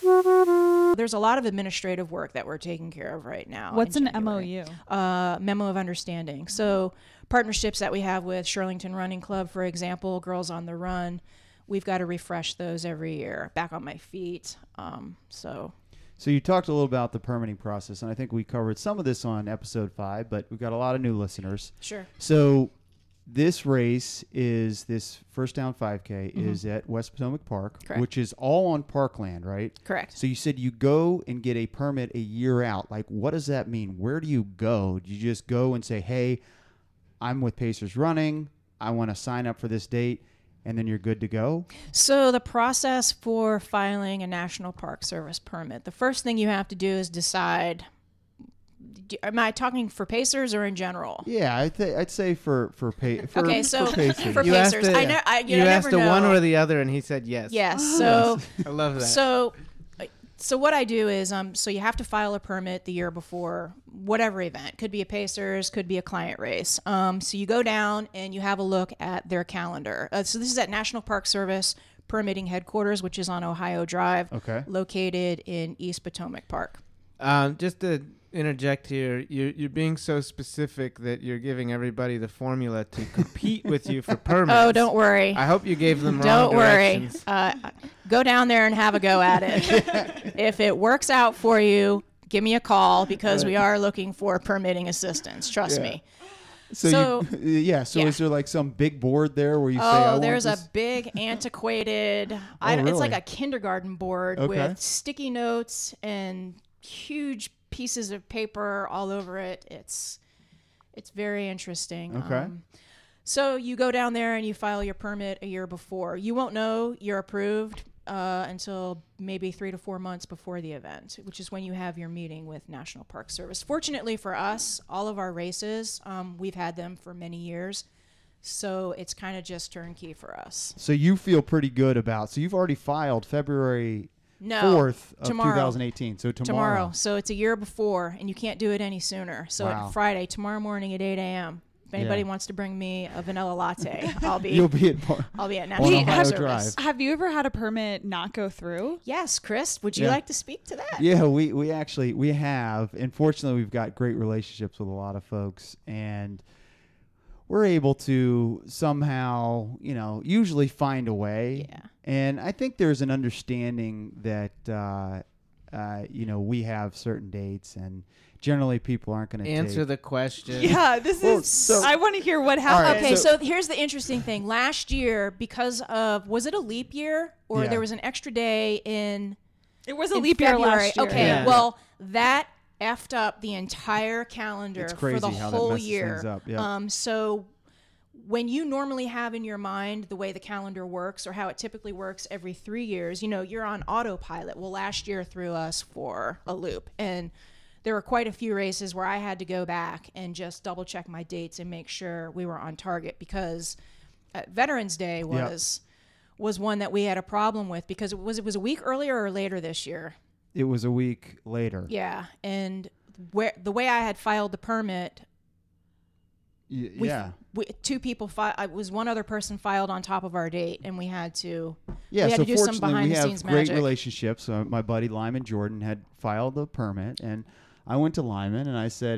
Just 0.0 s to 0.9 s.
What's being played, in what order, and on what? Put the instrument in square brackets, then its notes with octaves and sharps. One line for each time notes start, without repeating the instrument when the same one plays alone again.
[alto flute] F#4
F#4
F4